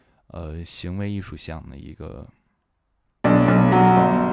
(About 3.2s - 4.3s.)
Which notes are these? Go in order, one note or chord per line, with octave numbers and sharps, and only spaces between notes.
B1 D4
B1
F#3
G1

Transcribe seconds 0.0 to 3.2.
呃，行为艺术项的一个